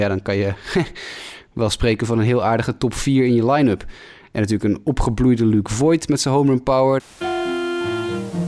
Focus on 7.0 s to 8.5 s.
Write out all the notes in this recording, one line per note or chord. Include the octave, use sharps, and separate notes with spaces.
F4 E5 F#5
C4
A2 A5
A#2 G3 D#4
D#3 F3 D#4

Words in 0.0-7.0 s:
ja, dan kan je wel spreken van een heel aardige top 4 in je line-up. En natuurlijk een opgebloeide Luke Voigt met zijn home run power.